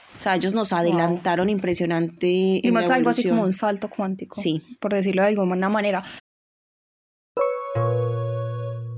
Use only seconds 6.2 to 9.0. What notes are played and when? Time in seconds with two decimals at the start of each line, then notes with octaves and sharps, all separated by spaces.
7.37 B4 C#5 C#6 E6
7.75 A#2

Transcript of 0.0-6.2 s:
O sea, ellos nos adelantaron impresionante. Y más algo así como un salto cuántico. Sí. Por decirlo de alguna manera.